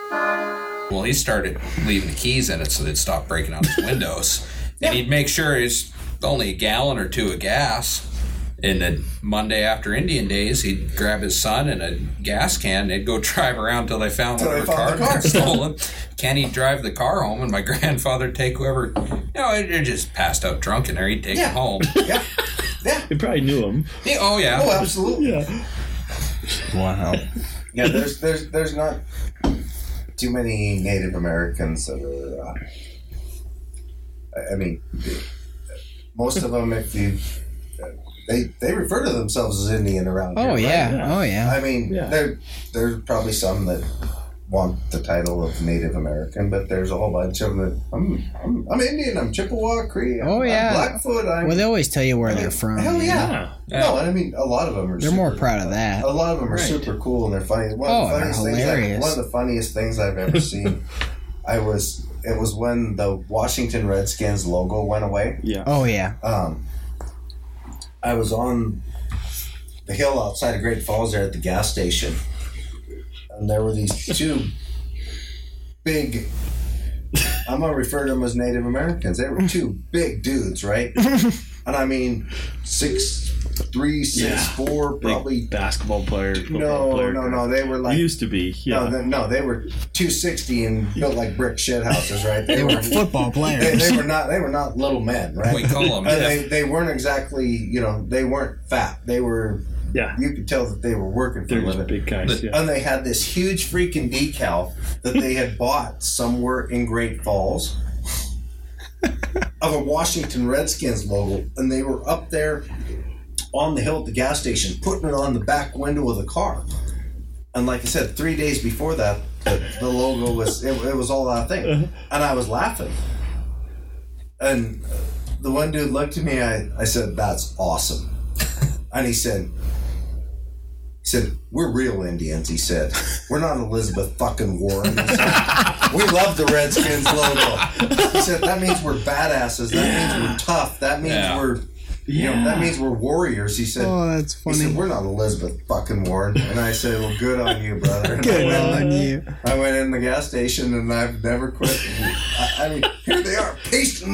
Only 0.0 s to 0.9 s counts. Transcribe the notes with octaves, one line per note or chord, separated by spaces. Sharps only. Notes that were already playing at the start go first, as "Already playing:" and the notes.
Already playing: G#4
G#3 D4 F4